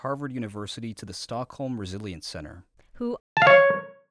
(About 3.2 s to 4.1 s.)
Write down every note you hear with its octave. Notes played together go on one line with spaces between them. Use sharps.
A5
F5
C#5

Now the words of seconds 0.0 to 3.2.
Harvard University to the Stockholm Resilience Center who